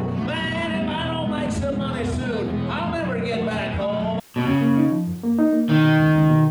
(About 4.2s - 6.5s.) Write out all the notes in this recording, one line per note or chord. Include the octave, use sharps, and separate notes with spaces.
B2
F#2 C#3
A#3
D#4
F3
F#2
A#3
D#4
A#3
B2 D#3
B2
C#2
C#2
B2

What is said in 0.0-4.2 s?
get back home.